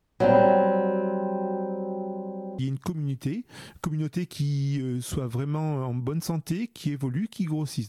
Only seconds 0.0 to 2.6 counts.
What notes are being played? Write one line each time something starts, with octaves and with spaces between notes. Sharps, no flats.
F#3 G3 C4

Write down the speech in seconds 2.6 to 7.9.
ayez une communauté, communauté qui euh, soit vraiment en bonne santé, qui évolue, qui grossisse.